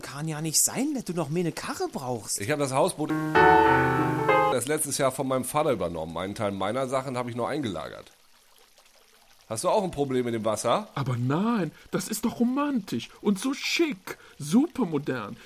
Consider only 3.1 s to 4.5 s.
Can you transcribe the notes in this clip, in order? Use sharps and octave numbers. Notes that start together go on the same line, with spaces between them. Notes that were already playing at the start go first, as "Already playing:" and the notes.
Already playing: D#3
E2 F#4 A4
C3
D#3
A4
G#4 C5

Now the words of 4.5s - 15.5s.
erst letztes Jahr von meinem Vater übernommen. Einen Teil meiner Sachen habe ich nur eingelagert. Hast du auch ein Problem mit dem Wasser? Aber nein, das ist doch romantisch und so schick, supermodern.